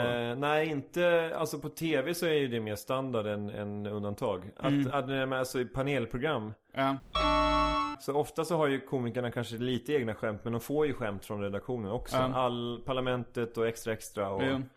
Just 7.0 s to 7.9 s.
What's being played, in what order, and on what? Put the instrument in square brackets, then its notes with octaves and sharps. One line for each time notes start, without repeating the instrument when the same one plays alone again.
[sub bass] G#1 [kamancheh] D4 E6 [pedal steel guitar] D#5 D6 [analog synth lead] C#6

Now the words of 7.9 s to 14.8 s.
Så ofta så har ju komikerna kanske lite egna skämt men de får ju skämt från redaktionen också. Ja. All Parlamentet och Extra Extra och, Ja.